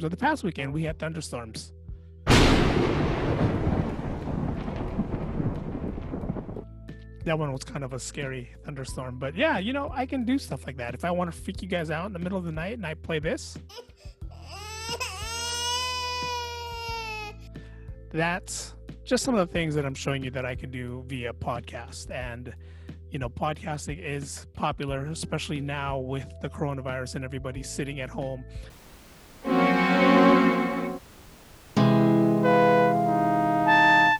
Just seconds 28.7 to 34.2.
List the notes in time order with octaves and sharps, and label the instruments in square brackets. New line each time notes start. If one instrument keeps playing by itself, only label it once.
[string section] F3 F#3 A#3 C4 C#4 F#4
[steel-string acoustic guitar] C3 E3 G#3 [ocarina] E4
[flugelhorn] B4 [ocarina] F5
[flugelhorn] D#4
[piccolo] A5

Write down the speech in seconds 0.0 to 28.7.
Or the past weekend we had thunderstorms. That one was kind of a scary thunderstorm. But yeah, you know, I can do stuff like that. If I want to freak you guys out in the middle of the night and I play this, that's just some of the things that I'm showing you that I can do via podcast. And, you know, podcasting is popular, especially now with the coronavirus and everybody sitting at home